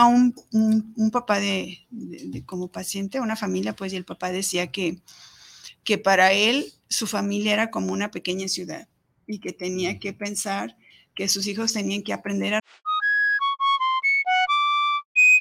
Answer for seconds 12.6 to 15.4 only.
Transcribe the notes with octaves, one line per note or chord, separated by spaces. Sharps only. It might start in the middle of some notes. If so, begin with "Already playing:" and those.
D#6
G#6
C#6
C#6
C6
C#7
F#5
D6
D#7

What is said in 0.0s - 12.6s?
un, un- un papá de, de- de- como paciente, una familia, pues, y el papá decía que, que para él su familia era como una pequeña ciudad y que tenía que pensar que sus hijos tenían que aprender a